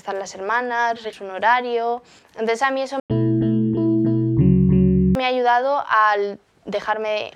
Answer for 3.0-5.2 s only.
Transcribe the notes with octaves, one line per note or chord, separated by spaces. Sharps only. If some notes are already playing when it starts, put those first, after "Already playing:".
B2 A3 E4
B2 A3 E4
B2 A3 E4
B2 A3 E4
D2 C#3 F#3
D2 C#3 F#3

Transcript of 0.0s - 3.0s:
están las hermanas, es un horario. Entonces a mí eso